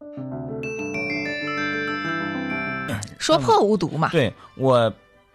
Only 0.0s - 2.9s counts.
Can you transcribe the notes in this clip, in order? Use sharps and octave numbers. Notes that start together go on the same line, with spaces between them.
D4
C3
D2
A3
A3 E7
G2 E7
A1 D7
D3 C7
D4 A6
D3
E6
G2 G6
A3 G6
G2 E6
E3 E6 G6
G2
C4
C2 D7
C3